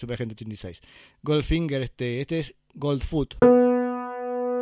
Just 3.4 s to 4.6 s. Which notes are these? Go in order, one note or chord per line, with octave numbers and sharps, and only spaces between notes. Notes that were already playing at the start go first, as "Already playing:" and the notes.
B3